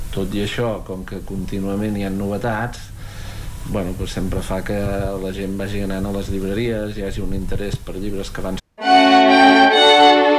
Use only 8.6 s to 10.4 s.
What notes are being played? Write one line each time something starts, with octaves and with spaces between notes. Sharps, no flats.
A3 C#4 F#4 F#5
G5
D4 F#4 A4 F#5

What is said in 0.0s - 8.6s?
Tot i això, com que contínuament hi ha novetats, bueno, doncs sempre fa que la gent vagi anant a les llibreries, hi hagi un interès per llibres que van